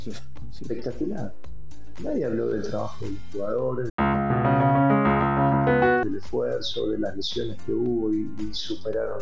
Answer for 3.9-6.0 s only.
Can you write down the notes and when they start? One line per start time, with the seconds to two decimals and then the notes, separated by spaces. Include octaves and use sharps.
3.98 C#2
4.14 C#2
4.30 B2
4.45 C#3
4.60 C#3
4.75 C#4
4.90 G#3
5.05 C#2
5.20 C#2
5.37 C#3
5.52 C#2
5.67 B3
5.82 F#4